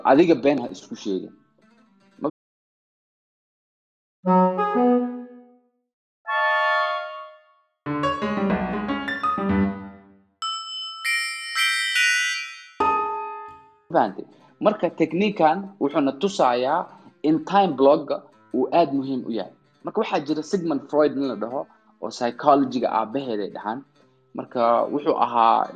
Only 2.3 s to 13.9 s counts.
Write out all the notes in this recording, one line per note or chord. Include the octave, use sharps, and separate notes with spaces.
F#3
G#4
B3
D#5 F5 A5 C#6
D3
C#5
G#3
G3
B1
G#3
C#4
A6
D#6
G3
G2
E6
A#6 C7 D7
E6 G6 B6 C7 D7 G7
F#6 A#6 B6 D7 D#7 F7
G#4 A5 D#6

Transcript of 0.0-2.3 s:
adiga been ha isku sheegin. Ma